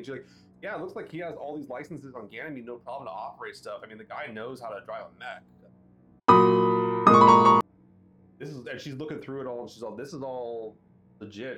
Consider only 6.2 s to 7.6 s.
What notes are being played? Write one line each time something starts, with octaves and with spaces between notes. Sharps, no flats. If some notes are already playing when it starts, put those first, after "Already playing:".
A#2 F#3 B5 D#6
A#2 G#3 C#6 D#6
B5
A#5 C#6
A#5 C#6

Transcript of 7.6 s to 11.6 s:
This is, and she's looking through it all, and she's all, this is all legit.